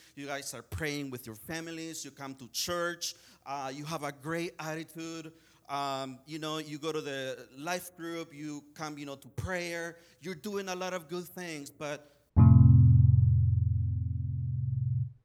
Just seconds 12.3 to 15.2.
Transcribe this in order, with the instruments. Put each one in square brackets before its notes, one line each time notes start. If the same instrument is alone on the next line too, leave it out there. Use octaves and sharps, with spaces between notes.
[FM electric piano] F2 A2 C3